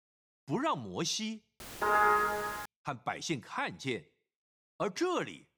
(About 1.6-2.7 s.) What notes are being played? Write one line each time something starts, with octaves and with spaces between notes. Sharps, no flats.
G#3 A#4
G#4